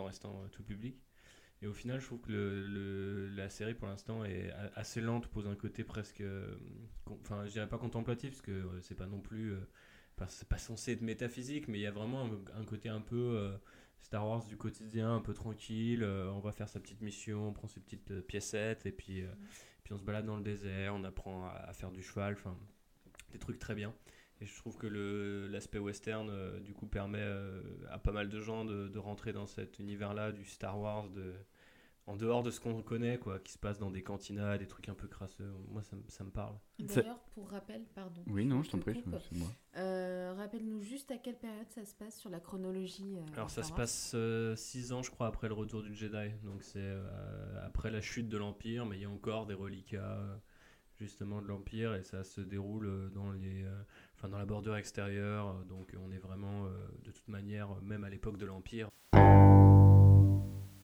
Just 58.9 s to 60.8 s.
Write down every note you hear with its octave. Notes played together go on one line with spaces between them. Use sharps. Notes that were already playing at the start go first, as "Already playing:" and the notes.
G1 G2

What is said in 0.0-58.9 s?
en restant tout public. Et au final, je trouve que le, la série, pour l'instant, est assez lente, pose un côté presque. Enfin, je dirais pas contemplatif, parce que c'est pas non plus. c'est pas censé être métaphysique, mais il y a vraiment un, côté un peu Star Wars du quotidien, un peu tranquille. on va faire sa petite mission, on prend ses petites euh, piécettes, et puis, euh, on se balade dans le désert, on apprend à, faire du cheval, enfin, des trucs très bien. Et je trouve que l'aspect western, euh, du coup, permet euh, à pas mal de gens de, de rentrer dans cet univers-là du Star Wars, de, en dehors de ce qu'on connaît, quoi, qui se passe dans des cantinas, des trucs un peu crasseux. Moi, ça, me- ça me parle. D'ailleurs, pour rappel, pardon. Oui, non, je t'en te prie, c'est moi. Euh, Rappelle-nous juste à quelle période ça se passe sur la chronologie. euh, Alors, ça se passe 6 ans, je crois, après le retour du Jedi. Donc, c'est euh, après la chute de l'Empire, mais il y a encore des reliquats, euh, justement, de l'Empire, et ça se déroule euh, dans les. euh, Enfin, dans la bordure extérieure, euh, donc on est vraiment, euh, de toute manière, euh, même à l'époque de l'Empire,